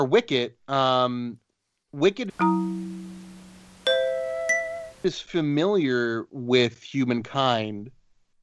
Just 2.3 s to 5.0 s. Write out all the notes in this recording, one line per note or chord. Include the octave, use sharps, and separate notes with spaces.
F#3 E4 A#5
C5 E5
B6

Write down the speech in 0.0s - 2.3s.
Wicket um Wicket